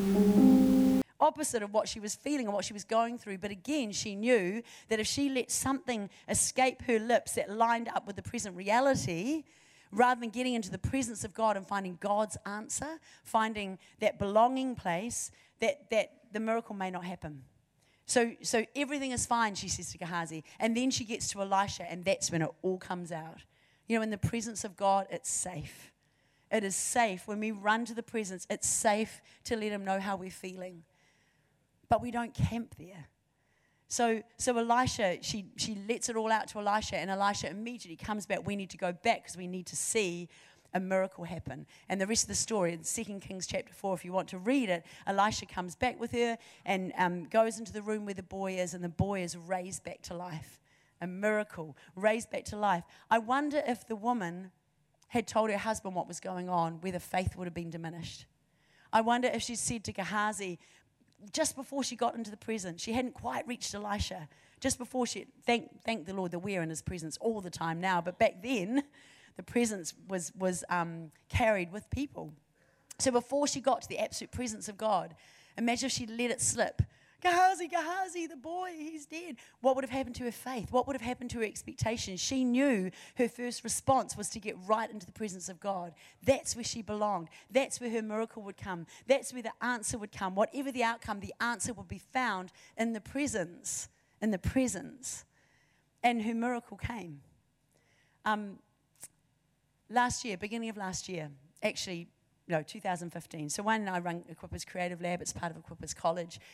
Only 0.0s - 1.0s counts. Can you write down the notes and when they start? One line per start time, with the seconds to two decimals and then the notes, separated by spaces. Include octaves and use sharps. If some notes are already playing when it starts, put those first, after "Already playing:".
Already playing: G3
0.14 G#3
0.37 C4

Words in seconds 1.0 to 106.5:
opposite of what she was feeling and what she was going through. But again, she knew that if she let something escape her lips that lined up with the present reality, rather than getting into the presence of God and finding God's answer, finding that belonging place, that, that the miracle may not happen. So, so everything is fine, she says to Gehazi. And then she gets to Elisha, and that's when it all comes out. You know, in the presence of God, it's safe. It is safe. When we run to the presence, it's safe to let him know how we're feeling. But we don't camp there. So, so Elisha, she, she lets it all out to Elisha, and Elisha immediately comes back. We need to go back because we need to see a miracle happen. And the rest of the story in 2 Kings chapter 4, if you want to read it, Elisha comes back with her and um, goes into the room where the boy is, and the boy is raised back to life. A miracle, raised back to life. I wonder if the woman had told her husband what was going on, whether faith would have been diminished. I wonder if she said to Gehazi, just before she got into the presence, she hadn't quite reached Elisha. Just before she, thank, thank the Lord that we're in his presence all the time now, but back then, the presence was, was um, carried with people. So before she got to the absolute presence of God, imagine if she let it slip. Gehazi, Gehazi, the boy, he's dead. What would have happened to her faith? What would have happened to her expectations? She knew her first response was to get right into the presence of God. That's where she belonged. That's where her miracle would come. That's where the answer would come. Whatever the outcome, the answer would be found in the presence. In the presence. And her miracle came. Um, last year, beginning of last year, actually, no, 2015. So Wayne and I run Equippers Creative Lab. It's part of Equippers College.